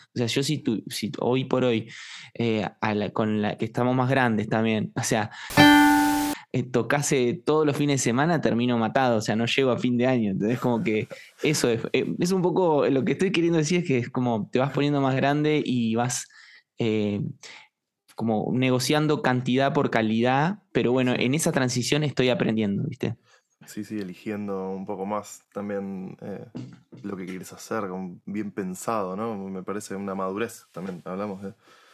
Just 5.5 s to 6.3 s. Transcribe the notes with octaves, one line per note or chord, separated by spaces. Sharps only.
D4 G5